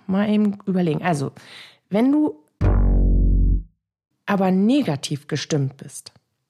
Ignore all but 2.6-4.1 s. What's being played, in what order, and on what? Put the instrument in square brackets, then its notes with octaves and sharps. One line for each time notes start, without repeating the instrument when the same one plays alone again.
[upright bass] F#1 E2